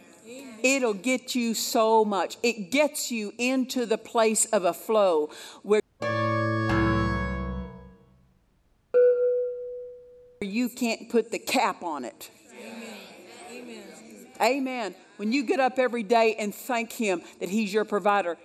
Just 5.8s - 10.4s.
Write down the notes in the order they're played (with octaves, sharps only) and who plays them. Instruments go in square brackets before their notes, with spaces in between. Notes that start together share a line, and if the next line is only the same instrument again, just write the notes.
[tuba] A2 [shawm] C#5 [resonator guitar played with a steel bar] D5
[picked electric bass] C2 [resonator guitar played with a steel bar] F#2 E3
[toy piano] B4